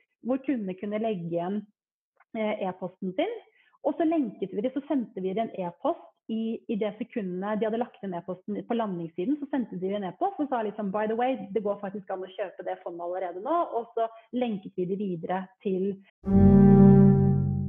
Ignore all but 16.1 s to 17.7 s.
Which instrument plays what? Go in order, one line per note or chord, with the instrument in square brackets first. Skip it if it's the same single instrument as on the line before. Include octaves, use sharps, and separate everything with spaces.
[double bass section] F#1 G3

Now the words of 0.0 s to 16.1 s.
hvor kundene kunne legge igjen eh, e-posten sin. Og så lenket vi det, så sendte vi det en e-post i, i, det sekundet de hadde lagt inn e-posten på landingssiden. Så sendte de en e-post og sa liksom by the way, det går faktisk an å kjøpe det fondet allerede nå. Og så lenket vi det videre til,